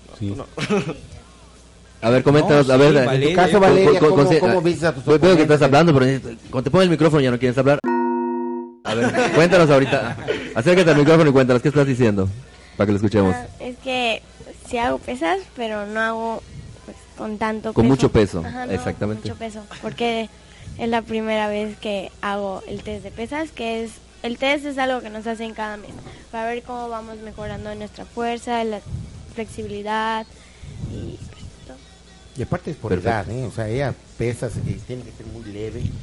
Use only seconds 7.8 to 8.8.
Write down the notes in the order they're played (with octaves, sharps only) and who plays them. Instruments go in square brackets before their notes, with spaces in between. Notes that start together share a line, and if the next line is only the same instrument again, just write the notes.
[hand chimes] B3 F4 A#5